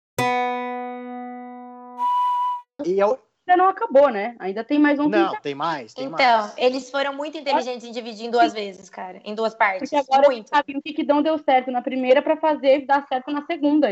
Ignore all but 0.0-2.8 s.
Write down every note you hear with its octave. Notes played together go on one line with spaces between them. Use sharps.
B3
B5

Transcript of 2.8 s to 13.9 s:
A, e eu, ainda não acabou, né? Ainda tem mais um. Não, tem mais, tem então, mais. eles foram muito inteligentes em dividir em duas vezes, cara. Em duas partes. Porque agora muito. sabe o que não deu certo na primeira para fazer dar certo na segunda.